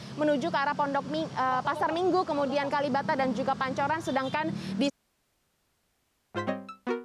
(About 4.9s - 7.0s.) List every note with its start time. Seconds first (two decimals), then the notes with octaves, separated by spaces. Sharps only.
6.35 G#2 F4 C5 C6 B6
6.46 G3 C4 C#5 D#5
6.69 E6
6.87 B3 F#4 A#4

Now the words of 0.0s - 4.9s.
menuju ke arah Pondok Ming, uh, Pasar Minggu, kemudian Kalibata dan juga Pancoran, sedangkan di